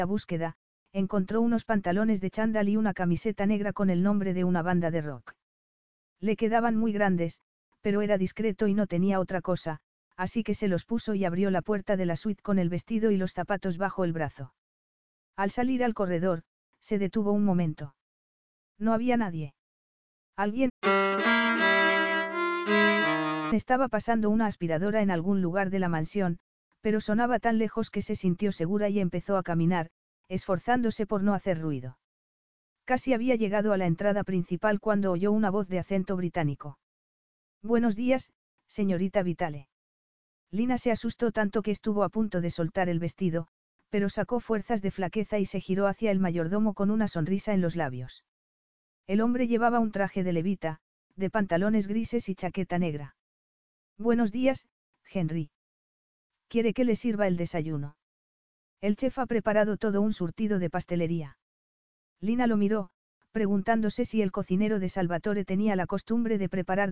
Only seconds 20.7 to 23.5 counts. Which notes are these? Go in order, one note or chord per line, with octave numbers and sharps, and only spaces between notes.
G3
A#3 E4
G3 E4
F4
G#3 E4
D#3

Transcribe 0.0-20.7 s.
búsqueda, encontró unos pantalones de chándal y una camiseta negra con el nombre de una banda de rock. Le quedaban muy grandes, pero era discreto y no tenía otra cosa, así que se los puso y abrió la puerta de la suite con el vestido y los zapatos bajo el brazo. Al salir al corredor, se detuvo un momento. No había nadie. Alguien